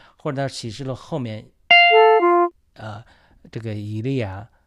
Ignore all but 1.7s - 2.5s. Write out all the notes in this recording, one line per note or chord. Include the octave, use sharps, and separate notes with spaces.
F5
A4
F4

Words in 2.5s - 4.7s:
呃，这个以利亚